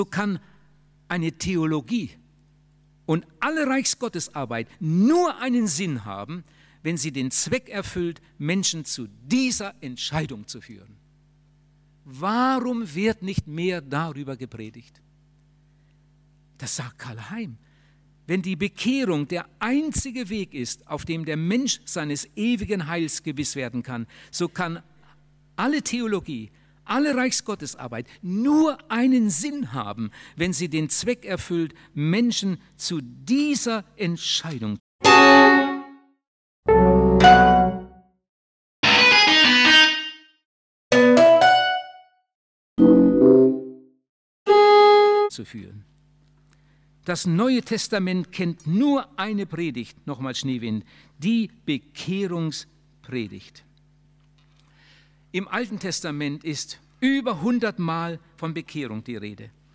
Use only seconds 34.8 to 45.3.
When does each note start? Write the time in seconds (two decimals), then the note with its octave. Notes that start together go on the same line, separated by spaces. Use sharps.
35.04 C#4 F#4 G#4 A5
36.69 C2 F#3 A4
37.20 B2 F#5
38.84 C#2
38.98 B4
39.12 G#4
39.27 D#4
39.45 B3
39.66 D#4
40.92 B3
41.17 E4
41.41 F#5
42.78 F#1 D#4 F#4 B4
43.20 C3
44.47 G#4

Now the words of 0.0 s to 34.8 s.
kann eine Theologie und alle Reichsgottesarbeit nur einen Sinn haben, wenn sie den Zweck erfüllt, Menschen zu dieser Entscheidung zu führen. Warum wird nicht mehr darüber gepredigt? Das sagt Karl Heim. Wenn die Bekehrung der einzige Weg ist, auf dem der Mensch seines ewigen Heils gewiss werden kann, so kann alle Theologie, alle Reichsgottesarbeit nur einen Sinn haben, wenn sie den Zweck erfüllt, Menschen zu dieser Entscheidung